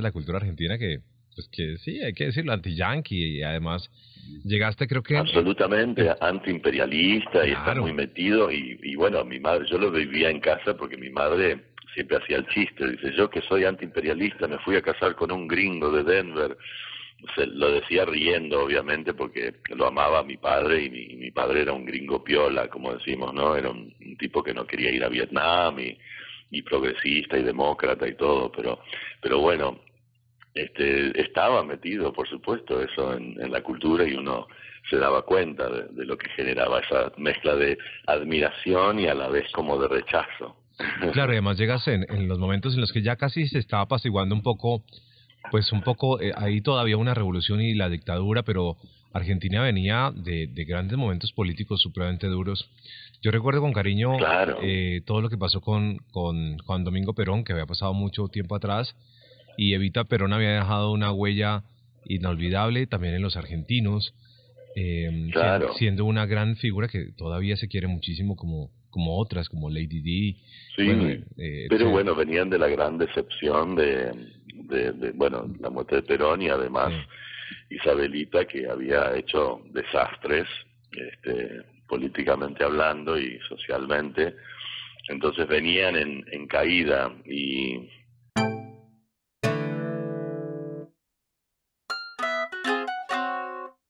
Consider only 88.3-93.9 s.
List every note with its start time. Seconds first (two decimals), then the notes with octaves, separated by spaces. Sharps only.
88.36 A2 C3 A3 G5 D7
89.44 D3 E3 A3
91.90 F6
92.19 B3 E5
92.52 F#4
92.64 C4 F4 G4 G#4
92.87 F#5
93.09 C4 D#4 F#4 C#5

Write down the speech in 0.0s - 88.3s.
la cultura argentina que, pues que sí, hay que decirlo, anti-yankee y además llegaste creo que... Absolutamente, anti-imperialista y está muy metido y, y bueno, mi madre, yo lo vivía en casa porque mi madre siempre hacía el chiste, dice, yo que soy anti-imperialista me fui a casar con un gringo de Denver se lo decía riendo, obviamente, porque lo amaba mi padre y mi, padre era un gringo piola, como decimos, ¿no? Era un, tipo que no quería ir a Vietnam y, progresista y demócrata y todo, pero, pero bueno, este, estaba metido, por supuesto, eso en, la cultura y uno se daba cuenta de, lo que generaba esa mezcla de admiración y a la vez como de rechazo. Claro, y además llegas en, en los momentos en los que ya casi se estaba apaciguando un poco pues un poco eh, ahí todavía una revolución y la dictadura, pero Argentina venía de, grandes momentos políticos supremamente duros. Yo recuerdo con cariño eh, todo lo que pasó con, con Juan Domingo Perón, que había pasado mucho tiempo atrás, y Evita Perón había dejado una huella inolvidable también en los argentinos, eh, siendo, una gran figura que todavía se quiere muchísimo como, como otras, como Lady D. Sí, eh, pero bueno, venían de la gran decepción de, de, bueno, la muerte de Perón y además Isabelita que había hecho desastres este, políticamente hablando y socialmente. Entonces venían en, en caída y